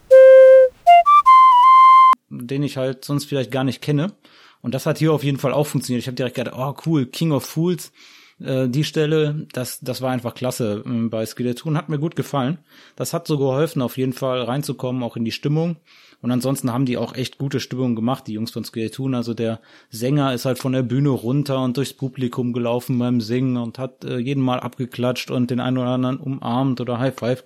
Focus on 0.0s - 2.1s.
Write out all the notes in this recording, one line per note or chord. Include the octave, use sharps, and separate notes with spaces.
C5
F5
D6
C6
B5
C6